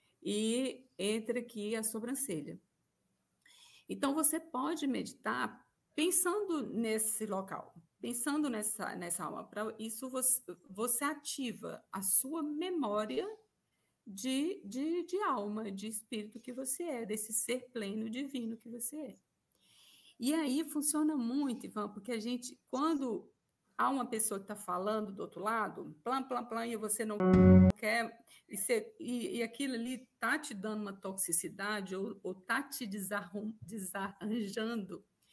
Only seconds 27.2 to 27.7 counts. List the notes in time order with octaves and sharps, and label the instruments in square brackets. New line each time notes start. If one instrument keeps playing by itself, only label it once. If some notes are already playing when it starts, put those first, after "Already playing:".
Already playing: [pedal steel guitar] F#3
[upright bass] F#2